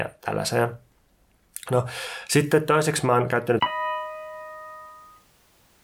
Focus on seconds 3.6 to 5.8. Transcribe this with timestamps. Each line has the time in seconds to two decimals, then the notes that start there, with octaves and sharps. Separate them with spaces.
3.62 D#5 B5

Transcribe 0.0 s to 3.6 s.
ja tällaiseen. No, sitten toiseksi mä oon käyttänyt